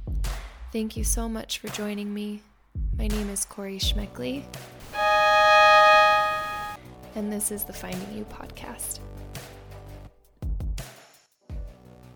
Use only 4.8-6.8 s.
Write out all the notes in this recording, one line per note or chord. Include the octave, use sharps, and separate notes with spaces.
D#5 G#5